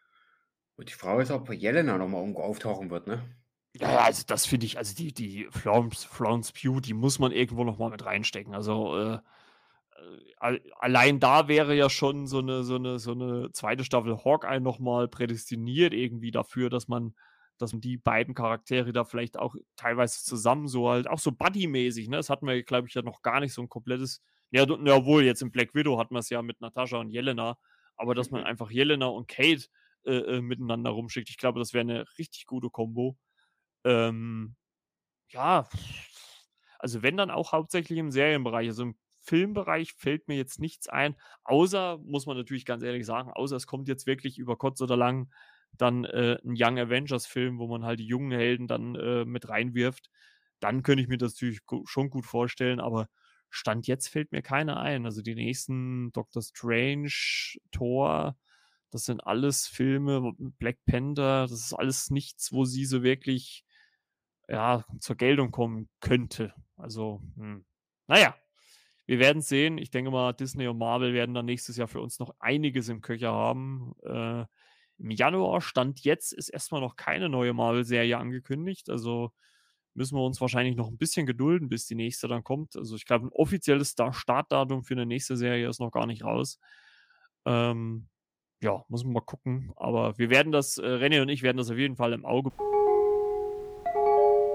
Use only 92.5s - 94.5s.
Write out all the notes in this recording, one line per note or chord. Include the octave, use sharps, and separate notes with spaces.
G#4 G#5
G#4 G#5
F#4 F#5
F5
G#4 G#5
G#4 G#5
D5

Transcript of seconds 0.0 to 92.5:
Und die Frage ist, ob Jelena nochmal irgendwo auftauchen wird, ne? Ja, also das finde ich, also die, die Florence, Florence Pugh, die muss man irgendwo nochmal mit reinstecken. Also äh, äh allein da wäre ja schon so eine, so eine, so eine zweite Staffel Hawkeye nochmal prädestiniert irgendwie dafür, dass man dass man die beiden Charaktere da vielleicht auch teilweise zusammen so halt, auch so Buddy-mäßig, ne? Das hatten wir, glaube ich, ja noch gar nicht so ein komplettes, ja, ja wohl, jetzt im Black Widow hat man es ja mit Natascha und Jelena, aber dass man mhm. einfach Jelena und Kate äh, äh, miteinander rumschickt, ich glaube, das wäre eine richtig gute Kombo. Ähm, ja, also wenn dann auch hauptsächlich im Serienbereich, also im Filmbereich fällt mir jetzt nichts ein, außer, muss man natürlich ganz ehrlich sagen, außer es kommt jetzt wirklich über kurz oder lang dann äh, ein Young Avengers-Film, wo man halt die jungen Helden dann äh, mit reinwirft, dann könnte ich mir das natürlich schon gut vorstellen, aber Stand jetzt fällt mir keiner ein. Also die nächsten Doctor Strange, Thor, das sind alles Filme, Black Panther, das ist alles nichts, wo sie so wirklich ja, zur Geltung kommen könnte. Also, hm. naja, wir werden sehen. Ich denke mal, Disney und Marvel werden dann nächstes Jahr für uns noch einiges im Köcher haben. Äh, im Januar stand jetzt ist erstmal noch keine neue Marvel-Serie angekündigt. Also müssen wir uns wahrscheinlich noch ein bisschen gedulden, bis die nächste dann kommt. Also ich glaube, ein offizielles Startdatum für eine nächste Serie ist noch gar nicht raus. Ähm, ja, muss man mal gucken. Aber wir werden das, äh, René und ich werden das auf jeden Fall im Auge